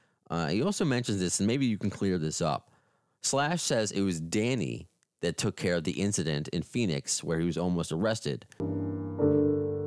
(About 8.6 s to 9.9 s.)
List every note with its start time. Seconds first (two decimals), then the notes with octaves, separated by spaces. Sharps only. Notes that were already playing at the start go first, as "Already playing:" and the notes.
Already playing: G2 E3 A#3 C#4
9.18 G2 D3 A3 D4 A#4